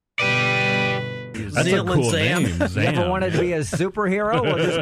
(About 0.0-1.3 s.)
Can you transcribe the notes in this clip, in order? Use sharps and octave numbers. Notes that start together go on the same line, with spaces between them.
G1 B2 G4 B4 D5 D#7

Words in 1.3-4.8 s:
you That's Zam. a cool name, You ever Zam. wanted to be a superhero? We'll just